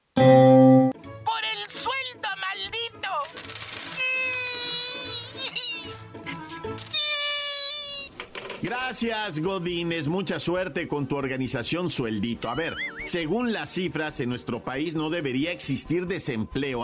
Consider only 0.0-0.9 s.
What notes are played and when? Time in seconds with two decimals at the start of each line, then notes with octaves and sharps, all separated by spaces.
0.17 C3 C4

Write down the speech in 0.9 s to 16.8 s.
por el sueldo maldito. Gracias, Godines. Mucha suerte con tu organización Sueldito. A ver, según las cifras, en nuestro país no debería existir desempleo.